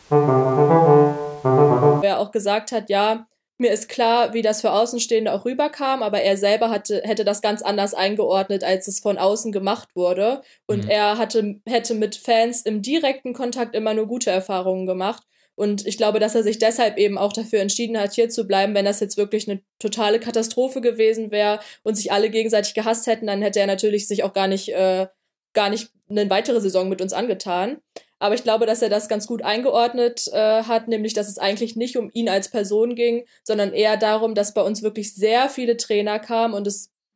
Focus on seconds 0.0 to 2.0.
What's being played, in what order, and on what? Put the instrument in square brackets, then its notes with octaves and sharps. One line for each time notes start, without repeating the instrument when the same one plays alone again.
[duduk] D3
C3
C3
D3
E3
D3
C3
D3
B2
D3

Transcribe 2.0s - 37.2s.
er auch gesagt hat, ja, mir ist klar, wie das für Außenstehende auch rüberkam, aber er selber hatte, hätte das ganz anders eingeordnet, als es von außen gemacht wurde. Und mhm. er hatte, hätte mit Fans im direkten Kontakt immer nur gute Erfahrungen gemacht. Und ich glaube, dass er sich deshalb eben auch dafür entschieden hat, hier zu bleiben. Wenn das jetzt wirklich eine totale Katastrophe gewesen wäre und sich alle gegenseitig gehasst hätten, dann hätte er natürlich sich auch gar nicht, äh, gar nicht eine weitere Saison mit uns angetan. Aber ich glaube, dass er das ganz gut eingeordnet äh, hat, nämlich dass es eigentlich nicht um ihn als Person ging, sondern eher darum, dass bei uns wirklich sehr viele Trainer kamen und es